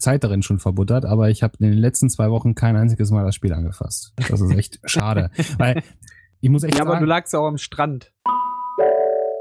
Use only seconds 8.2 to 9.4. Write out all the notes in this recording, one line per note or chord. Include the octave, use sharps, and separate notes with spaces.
B5 D#6
G4 A4 C#5 D5 E5 F#5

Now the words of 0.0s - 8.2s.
Zeit darin schon verbuttert, aber ich habe in den letzten zwei Wochen kein einziges Mal das Spiel angefasst. Das ist echt schade. Weil ich muss echt ja, aber sagen, du lagst ja auch am Strand.